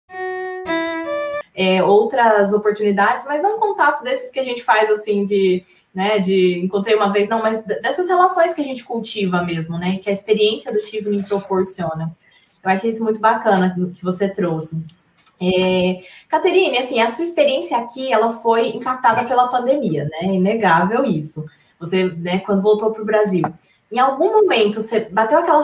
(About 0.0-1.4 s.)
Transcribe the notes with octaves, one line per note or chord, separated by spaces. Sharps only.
F#4
E4
D5